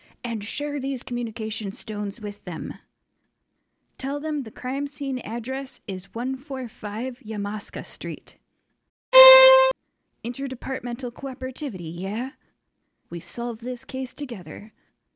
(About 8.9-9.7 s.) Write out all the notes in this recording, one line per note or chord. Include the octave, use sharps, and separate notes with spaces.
C5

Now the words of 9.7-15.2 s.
Interdepartmental cooperativity, yeah? We solve this case together.